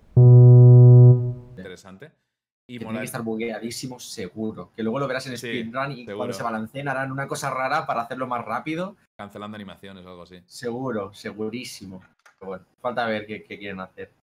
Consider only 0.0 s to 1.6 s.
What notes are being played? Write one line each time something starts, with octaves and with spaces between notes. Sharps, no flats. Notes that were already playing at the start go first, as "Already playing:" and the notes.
B2